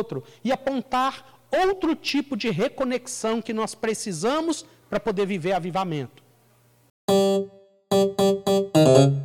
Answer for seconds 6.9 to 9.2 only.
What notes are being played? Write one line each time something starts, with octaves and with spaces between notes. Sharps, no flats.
G3
G3
G3
G3
D#3
C3
C#3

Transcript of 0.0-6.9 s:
outro e apontar outro tipo de reconexão que nós precisamos para poder viver avivamento.